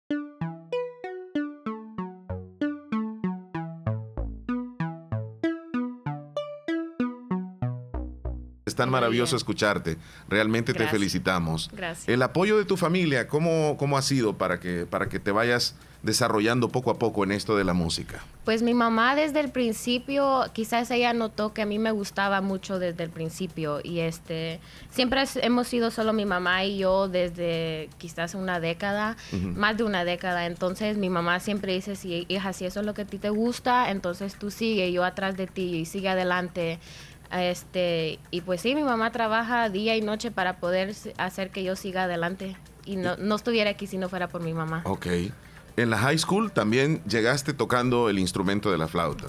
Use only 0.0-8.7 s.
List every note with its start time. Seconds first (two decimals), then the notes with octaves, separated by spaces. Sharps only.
0.10 D4
0.41 E3
0.72 B4
1.04 F#4
1.35 D4
1.66 A3
1.98 F#3
2.30 F#2
2.61 D4
2.92 A3
3.24 F#3
3.55 E3
3.86 A2
4.17 A1
4.49 B3
4.80 E3
5.12 A2
5.44 E4
5.74 B3
6.06 D3
6.37 D5
6.68 E4
7.00 B3
7.31 F#3
7.62 B2
7.94 B1
8.25 B1